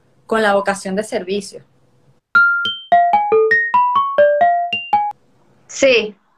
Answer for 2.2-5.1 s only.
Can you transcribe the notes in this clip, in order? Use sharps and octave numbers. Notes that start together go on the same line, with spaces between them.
F6
G7
F5
G#5
A4
A#6
B5
C#6
D5
F5
F7
G#5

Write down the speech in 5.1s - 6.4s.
Sí,